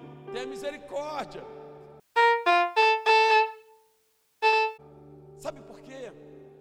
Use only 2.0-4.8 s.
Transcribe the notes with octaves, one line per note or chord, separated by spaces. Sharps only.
A#4
F4
A4
A4
A4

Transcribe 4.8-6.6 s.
Sabe por quê?